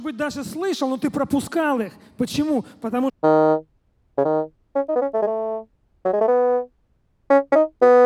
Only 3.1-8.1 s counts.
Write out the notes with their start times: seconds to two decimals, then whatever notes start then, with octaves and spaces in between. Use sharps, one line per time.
3.23 D#3
4.18 C#3
4.25 D#3
4.76 C#4
4.88 D#4
4.95 B3
5.02 C#4
5.14 A3
5.22 G#3
5.27 A3
6.05 F#3
6.13 G#3
6.21 A3
6.28 B3
7.30 C#4
7.51 C#4
7.55 D#4
7.82 B3